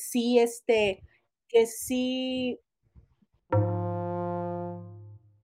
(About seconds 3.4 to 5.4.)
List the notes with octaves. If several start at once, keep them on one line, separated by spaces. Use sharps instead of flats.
G#2 F3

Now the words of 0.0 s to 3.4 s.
sí, este, que sí,